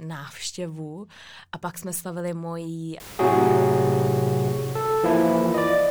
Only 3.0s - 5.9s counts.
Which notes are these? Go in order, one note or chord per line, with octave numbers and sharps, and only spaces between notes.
A2 C3 F#3 F#4 G#4
A4
E3 F3 A#3 E4
D5 D#5